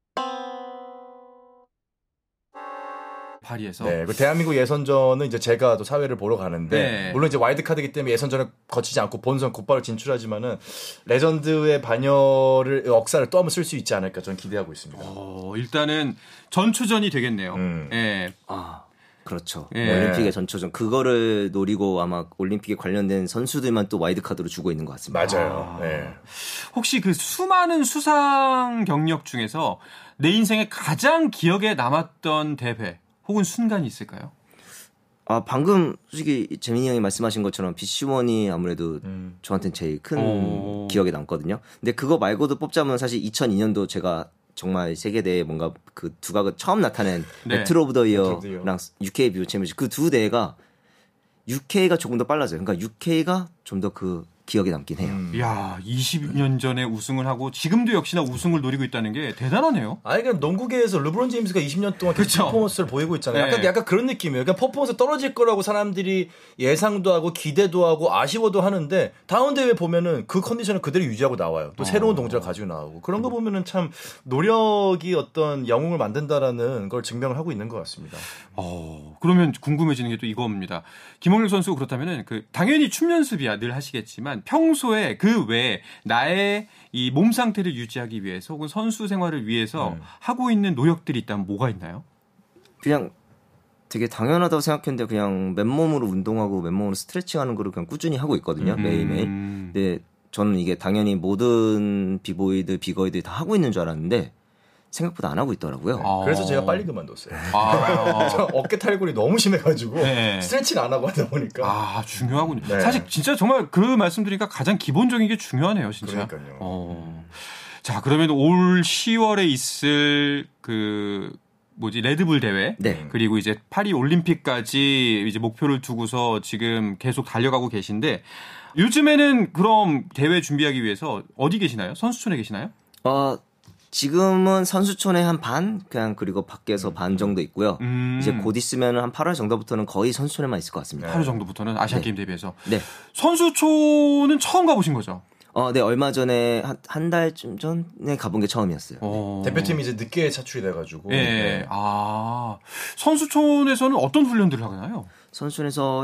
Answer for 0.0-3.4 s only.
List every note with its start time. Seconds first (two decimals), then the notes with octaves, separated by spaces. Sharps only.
0.17 B3 C4
2.55 C#4 D4 G4 A4 C5 C#5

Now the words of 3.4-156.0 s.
파리에서. 네. 그 대한민국 예선전은 이제 제가 또 사회를 보러 가는데 네. 물론 이제 와일드카드기 때문에 예선전을 거치지 않고 본선 곧바로 진출하지만은 레전드의 반열을 역사를 또 한번 쓸수 있지 않을까 저는 기대하고 있습니다. 어, 일단은 전초전이 되겠네요. 음. 예. 아. 그렇죠. 예. 올림픽의 전초전 그거를 노리고 아마 올림픽에 관련된 선수들만 또 와일드카드로 주고 있는 것 같습니다. 맞아요. 아. 네. 혹시 그 수많은 수상 경력 중에서 내 인생에 가장 기억에 남았던 대회 혹은 순간이 있을까요? 아 방금 솔직히 재민이 형이 말씀하신 것처럼 BC One이 아무래도 음. 저한테는 제일 큰 오. 기억에 남거든요. 근데 그거 말고도 뽑자면 사실 2002년도 제가 정말 세계대회 뭔가 그 두각을 처음 나타낸 네. Battle of the Year랑 UK B-Boy 챔피언십 그두 대회가 UK가 조금 더 빨라져요. 그러니까 UK가 좀더그 기억에 남긴 해요. 음. 야, 20년 전에 우승을 하고 지금도 역시나 우승을 노리고 있다는 게 대단하네요. 아니 그냥 농구계에서 르브론 제임스가 20년 동안 그쵸? 퍼포먼스를 보이고 있잖아요. 약간 네. 약간 그런 느낌이에요. 그냥 퍼포먼스 떨어질 거라고 사람들이 예상도 하고 기대도 하고 아쉬워도 하는데 다운 대회 보면은 그 컨디션을 그대로 유지하고 나와요. 또 어. 새로운 동작을 가지고 나오고 그런 거 보면은 참 노력이 어떤 영웅을 만든다라는 걸 증명을 하고 있는 것 같습니다. 어, 그러면 궁금해지는 게또 이겁니다. 김홍열 선수 그렇다면은 그 당연히 춤 연습이야 늘 하시겠지만 평소에 그 외에 나의 이몸 상태를 유지하기 위해서 혹은 선수 생활을 위해서 음. 하고 있는 노력들이 있다면 뭐가 있나요? 그냥 되게 당연하다고 생각했는데 그냥 맨몸으로 운동하고 맨몸으로 스트레칭하는 거를 그냥 꾸준히 하고 있거든요 음. 매일매일. 근데 저는 이게 당연히 모든 비보이들 비걸들이 다 하고 있는 줄 알았는데 생각보다 안 하고 있더라고요. 아. 그래서 제가 빨리 그만뒀어요. 아. 어깨 탈골이 너무 심해가지고 네. 스트레칭 안 하고 하다 보니까. 아 중요하군요. 네. 사실 진짜 정말 그 말씀드리니까 가장 기본적인 게 중요하네요, 진짜. 그러니까요. 어. 자 그러면 올 10월에 있을 그 뭐지 레드불 대회 네. 그리고 이제 파리 올림픽까지 이제 목표를 두고서 지금 계속 달려가고 계신데 요즘에는 그럼 대회 준비하기 위해서 어디 계시나요? 선수촌에 계시나요? 어 지금은 선수촌에 한 반, 그냥 그리고 밖에서 반 정도 있고요. 음. 이제 곧 있으면 한 8월 정도부터는 거의 선수촌에만 있을 것 같습니다. 8월 정도부터는 아시안 네. 게임 대비해서. 네. 선수촌은 처음 가보신 거죠? 어, 네, 얼마 전에 한, 한 달쯤 전에 가본 게 처음이었어요. 어. 네. 대표팀이 이제 늦게 차출이 돼가지고. 예. 네. 아. 선수촌에서는 어떤 훈련들을 하나요? 선수촌에서